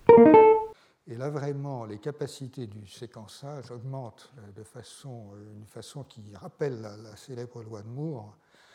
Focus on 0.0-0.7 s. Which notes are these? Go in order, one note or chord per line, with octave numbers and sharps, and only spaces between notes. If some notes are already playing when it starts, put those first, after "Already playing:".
A#4
A#3
D#4
A4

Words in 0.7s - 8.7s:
Et là, vraiment, les capacités du séquençage augmentent euh, de façon, euh, une façon qui rappelle la, célèbre loi de Moore.